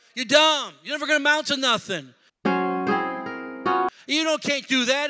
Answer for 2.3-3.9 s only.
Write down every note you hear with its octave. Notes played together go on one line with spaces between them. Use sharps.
F#3 C#4 C5
C4 E4 G#4 C5
A#4
B3 C#4 F4 F#4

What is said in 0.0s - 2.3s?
you're dumb, you're never gonna amount to nothing.